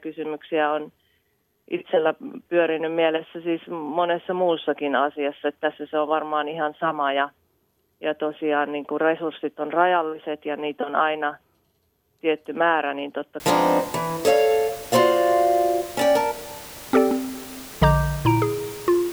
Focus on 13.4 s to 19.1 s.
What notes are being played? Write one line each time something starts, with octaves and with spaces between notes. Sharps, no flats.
F3 G#3 B3 C4 D4 D#4
E3
A4 C#5 D#5 F5
F4 F#4 C5 D5 F5
C#4 D5 G5
A#4 A5
C4 G4 A4 D5 G5
C4
A#1 D3 D#5 A#5 D6 G6
A#2 E4 A#5 D7
G#4
F4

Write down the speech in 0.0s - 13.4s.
kysymyksiä on itsellä pyörinyt mielessä siis monessa muussakin asiassa, että tässä se on varmaan ihan sama ja, ja tosiaan niin kuin resurssit on rajalliset ja niitä on aina tietty määrä, niin totta